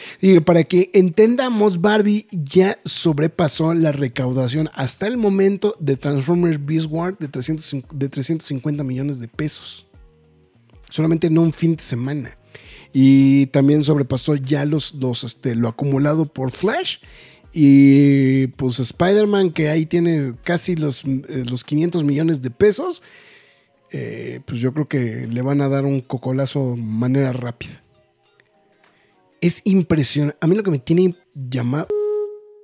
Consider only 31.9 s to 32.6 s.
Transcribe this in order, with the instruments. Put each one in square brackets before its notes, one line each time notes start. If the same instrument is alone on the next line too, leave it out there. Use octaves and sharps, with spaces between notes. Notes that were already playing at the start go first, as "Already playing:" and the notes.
Already playing: [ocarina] G#4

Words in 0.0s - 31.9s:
Y para que entendamos, Barbie ya sobrepasó la recaudación hasta el momento de Transformers Beast War de, 300, de 350 millones de pesos. Solamente en un fin de semana. Y también sobrepasó ya los, los, este, lo acumulado por Flash. Y pues Spider-Man, que ahí tiene casi los, eh, los 500 millones de pesos, eh, pues yo creo que le van a dar un cocolazo de manera rápida es impresionante. A mí lo que me tiene llamado.